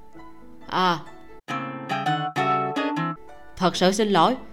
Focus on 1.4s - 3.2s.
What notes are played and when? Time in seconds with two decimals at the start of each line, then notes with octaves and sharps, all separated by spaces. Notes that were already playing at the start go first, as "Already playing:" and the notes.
1.48 A2 C#3 A#3 C4
1.89 C#3 G3 G#4 E5 G5
2.06 D3 D#3 F#5
2.36 C#3 G3 F#4 A4 E5
2.76 C#4 D4 G#4 A#4 D#5
2.96 E3 C4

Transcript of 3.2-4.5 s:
thật sự xin lỗi,